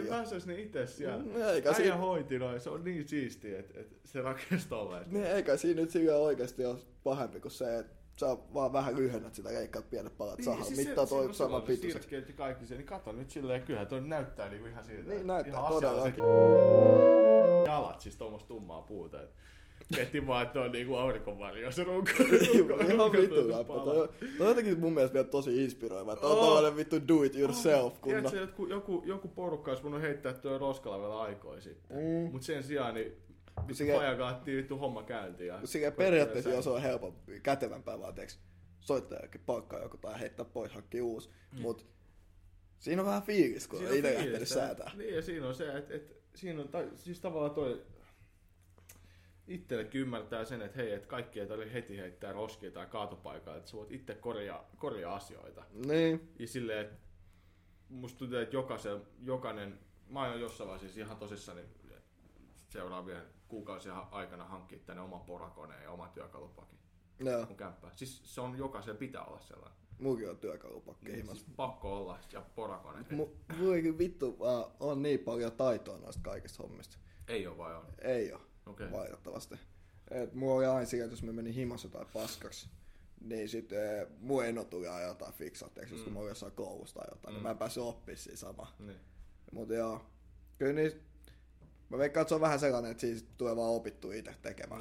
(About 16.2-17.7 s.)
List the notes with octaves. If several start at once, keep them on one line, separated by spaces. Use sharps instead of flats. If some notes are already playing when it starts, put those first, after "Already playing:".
Already playing: A2 A#4
F#3
A2 C5
B3
E4 C#5
A3
F3 C5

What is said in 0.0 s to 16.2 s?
Se väsäs ne itse siellä. Mm, eikä siinä- hoiti noin, se on niin siistiä, että, että se rakensi tolleen. Niin eikä siinä nyt sillä oikeasti ole pahempi kuin se, että sä vaan vähän lyhennät sitä leikkaat pienet palat Niin, sahan. siis Mittaa se- toi siinä on sama pituiseksi. sirkkeet ja kaikki se, niin kato nyt silleen, kyllähän toi näyttää niinku ihan siltä. Niin, että näyttää ihan asialliset todellakin.